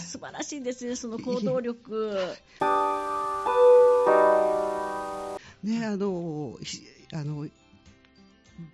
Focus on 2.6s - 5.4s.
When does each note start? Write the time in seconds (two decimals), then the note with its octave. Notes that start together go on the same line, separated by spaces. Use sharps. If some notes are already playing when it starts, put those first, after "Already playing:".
2.61 D4 G4 D6 D#6
3.46 B4 A5
4.06 G3 D#4 F#4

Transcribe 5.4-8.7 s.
ねあのひあの